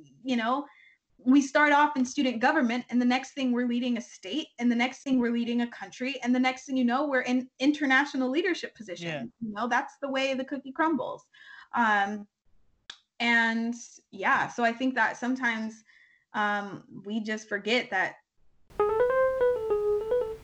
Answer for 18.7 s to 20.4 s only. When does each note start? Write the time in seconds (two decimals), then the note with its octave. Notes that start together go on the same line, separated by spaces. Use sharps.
18.80 G#4
18.89 A4
19.00 B4
19.10 C5
19.41 B4
19.56 A4
19.70 G#4
20.01 A4
20.11 B4
20.21 A4